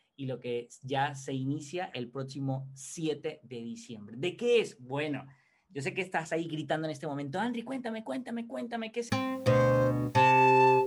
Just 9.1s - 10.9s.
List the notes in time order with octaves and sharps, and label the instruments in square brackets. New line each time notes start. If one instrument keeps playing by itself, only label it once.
[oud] C4
[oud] D2 B2 [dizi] C5
[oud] C3 [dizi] A5